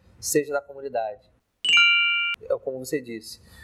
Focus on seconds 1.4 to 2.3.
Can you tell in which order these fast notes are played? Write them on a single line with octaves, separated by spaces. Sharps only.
F#7 F7 D7 F6